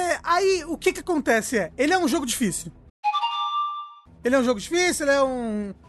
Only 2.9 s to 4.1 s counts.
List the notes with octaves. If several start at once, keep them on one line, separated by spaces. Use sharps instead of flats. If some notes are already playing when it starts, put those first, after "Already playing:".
G#5
D6
A#5
D6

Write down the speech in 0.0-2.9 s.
aí o que que acontece é, ele é um jogo difícil.